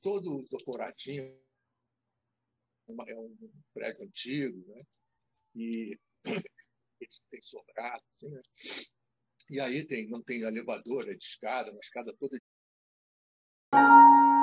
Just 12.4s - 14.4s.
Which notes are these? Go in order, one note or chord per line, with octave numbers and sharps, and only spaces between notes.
C#4 G5 A#5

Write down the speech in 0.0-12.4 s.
todo decoradinho, é um prédio antigo, né? E tem sobrado, assim, né? E aí tem, não tem elevador, é de escada, uma escada toda